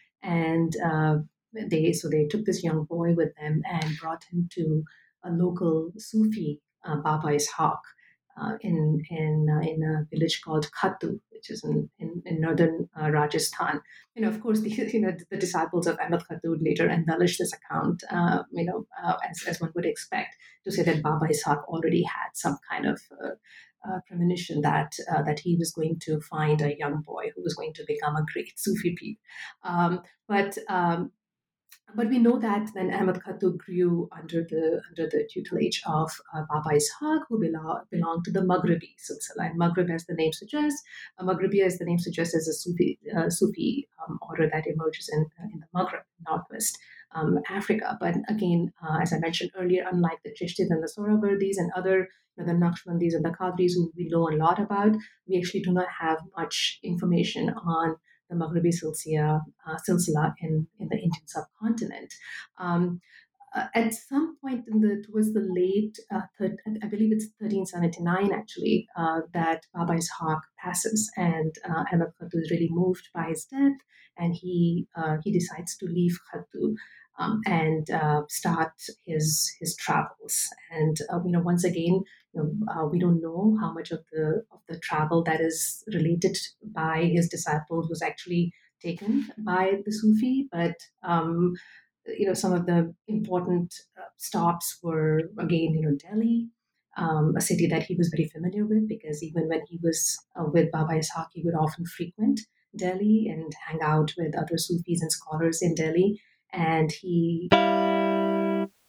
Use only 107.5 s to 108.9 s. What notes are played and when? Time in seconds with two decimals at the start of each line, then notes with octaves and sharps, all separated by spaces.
107.52 G3 E4 F5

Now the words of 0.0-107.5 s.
and uh, they so they took this young boy with them and brought him to a local Sufi, uh, Baba Ishaq, uh, in in uh, in a village called Khattu, which is in in, in northern uh, Rajasthan. You know, of course, the you know the disciples of Ahmed Khattu later embellished this account. Uh, you know, uh, as as one would expect, to say that Baba Ishaq already had some kind of premonition that that he was going to find a young boy who was going to become a great Sufi pir. Um, but um, but we know that when Ahmad Khattu grew under the under the tutelage of uh, Baba Ishaq, who belong, belonged to the Maghribi silsila. And Maghrib, as the name suggests, uh, Maghribi, as the name suggests, is a Sufi, uh, Sufi um, order that emerges in, uh, in the Maghrib, northwest um, Africa. But again, uh, as I mentioned earlier, unlike the Chishtis and the Sohrawardis and other you know, the Naqshbandis and the Qadris, who we know a lot about, we actually do not have much information on the Silsila, uh, Silsila in, in the Indian subcontinent. Um, uh, at some point in the towards the late, uh, third, I believe it's 1379 actually, uh, that Baba Ishaq passes, and uh, Ahmed is really moved by his death, and he uh, he decides to leave Khattu um, and uh, start his his travels. And uh, you know, once again, you know, uh, we don't know how much of the of the travel that is related by his disciples was actually taken by the Sufi, but um, you know, some of the important uh, stops were again, you know, Delhi. Um, a city that he was very familiar with because even when he was uh, with Baba Ishaq, he would often frequent Delhi and hang out with other Sufis and scholars in Delhi and he